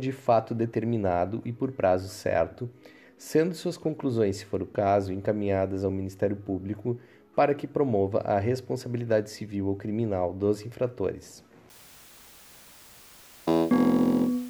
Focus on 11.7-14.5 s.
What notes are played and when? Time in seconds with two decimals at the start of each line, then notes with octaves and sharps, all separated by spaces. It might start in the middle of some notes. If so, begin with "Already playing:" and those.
13.47 E2
13.71 F1 B3